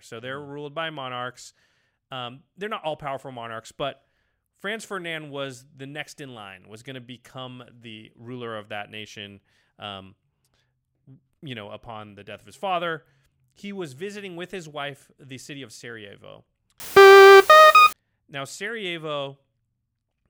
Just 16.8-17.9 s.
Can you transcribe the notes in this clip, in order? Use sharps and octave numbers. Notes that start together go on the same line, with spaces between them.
G4
D#5
D#6